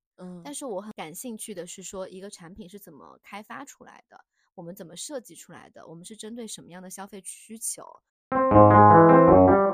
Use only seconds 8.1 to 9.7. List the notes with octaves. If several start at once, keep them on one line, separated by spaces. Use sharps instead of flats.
C4
G#2
G#3
E3
C4
F#2
G3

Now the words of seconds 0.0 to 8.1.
嗯，但是我很感兴趣的是说一个产品是怎么开发出来的，我们怎么设计出来的，我们是针对什么样的消费需求，